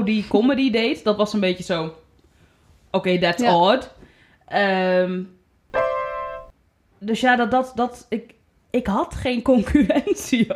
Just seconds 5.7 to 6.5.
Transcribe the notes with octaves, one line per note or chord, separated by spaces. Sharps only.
C5 D5 E5 C6